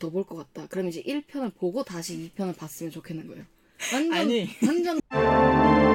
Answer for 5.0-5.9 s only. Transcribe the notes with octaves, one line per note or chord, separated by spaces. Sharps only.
D#2 D3 A3 C4 A5
C6